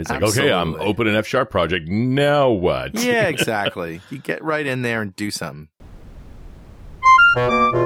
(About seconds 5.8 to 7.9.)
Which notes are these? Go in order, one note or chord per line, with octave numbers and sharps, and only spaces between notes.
C6
F6
B2
B2 A#3 D6
E2 B2 F4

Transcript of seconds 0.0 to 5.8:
It's like, okay, I'm open an F sharp project. Now what? yeah, exactly. you get right in there and do something.